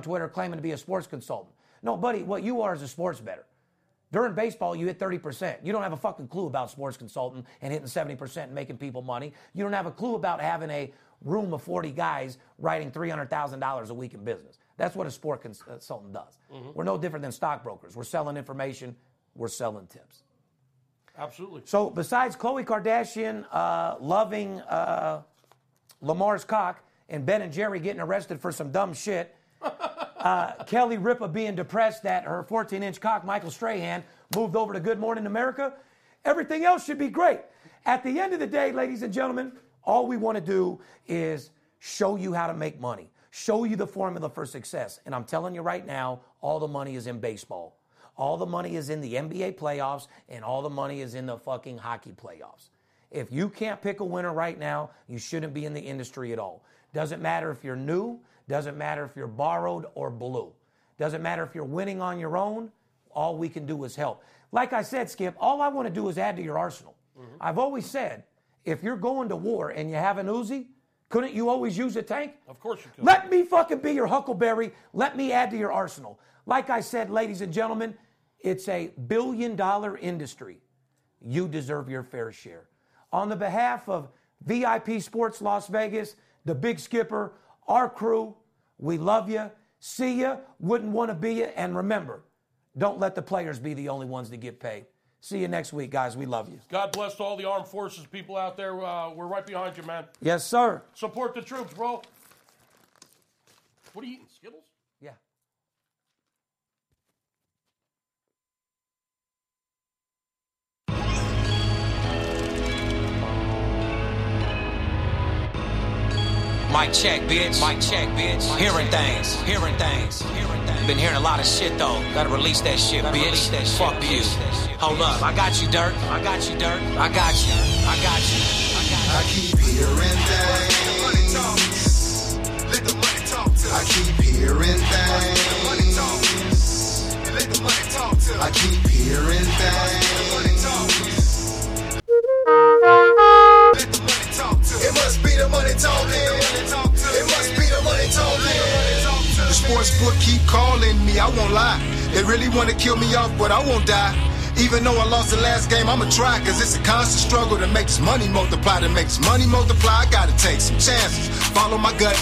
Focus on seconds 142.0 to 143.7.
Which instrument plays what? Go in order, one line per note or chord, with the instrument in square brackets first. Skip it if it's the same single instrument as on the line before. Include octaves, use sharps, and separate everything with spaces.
[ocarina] A#4
A#4
C5
[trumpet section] D#4 [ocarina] A#4
[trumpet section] F4
G#4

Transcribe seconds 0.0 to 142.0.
Twitter claiming to be a sports consultant. No, buddy, what you are is a sports better. During baseball, you hit 30%. You don't have a fucking clue about sports consultant and hitting 70% and making people money. You don't have a clue about having a room of 40 guys writing $300,000 a week in business. That's what a sport consultant does. Mm-hmm. We're no different than stockbrokers. We're selling information, we're selling tips. Absolutely. So, besides Khloe Kardashian uh, loving uh, Lamar's cock and Ben and Jerry getting arrested for some dumb shit, uh, Kelly Ripa being depressed that her 14 inch cock, Michael Strahan, moved over to Good Morning America. Everything else should be great. At the end of the day, ladies and gentlemen, all we want to do is show you how to make money, show you the formula for success. And I'm telling you right now, all the money is in baseball. All the money is in the NBA playoffs, and all the money is in the fucking hockey playoffs. If you can't pick a winner right now, you shouldn't be in the industry at all. Doesn't matter if you're new, doesn't matter if you're borrowed or blue. Doesn't matter if you're winning on your own. All we can do is help. Like I said, Skip, all I want to do is add to your arsenal. Mm-hmm. I've always said, if you're going to war and you have an Uzi, couldn't you always use a tank? Of course you could. Let me fucking be your Huckleberry. Let me add to your arsenal. Like I said, ladies and gentlemen, it's a billion dollar industry. You deserve your fair share. On the behalf of VIP Sports Las Vegas, the Big Skipper, our crew, we love you. See you. Wouldn't want to be you. And remember, don't let the players be the only ones that get paid. See you next week, guys. We love you. God bless all the armed forces people out there. Uh, we're right behind you, man. Yes, sir. Support the troops, bro. What are you eating? Skittles? Mic check, bitch. Mic check, bitch. Hearing things. Hearing things. Hearing things. Been hearing a lot of shit though. Gotta release that shit, Gotta bitch. That Fuck shit, you. Hold up. I got you, Dirk. I got you, Dirk. I got you. I got you. I, got you. I keep hearing things. Let the money talk to I keep hearing things. Let the money talk to I keep hearing things.